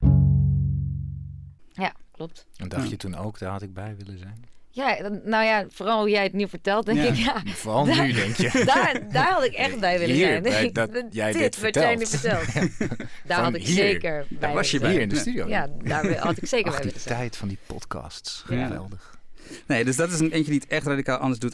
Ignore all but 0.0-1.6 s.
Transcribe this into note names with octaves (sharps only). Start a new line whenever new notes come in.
C#2 F#2 C#3